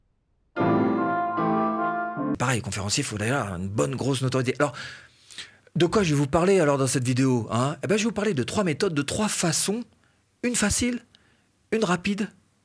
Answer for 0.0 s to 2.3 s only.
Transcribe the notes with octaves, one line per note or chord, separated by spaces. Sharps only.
A2 E3 G3 C4 D4 F4
F4
E3 A3 E4 G4
F4
D3 A3 C4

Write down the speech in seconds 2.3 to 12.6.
pareil, conférencier, il faut d'ailleurs une bonne grosse notoriété. Alors, de quoi je vais vous parler alors dans cette vidéo hein? Eh ben, Je vais vous parler de trois méthodes, de trois façons. Une facile, une rapide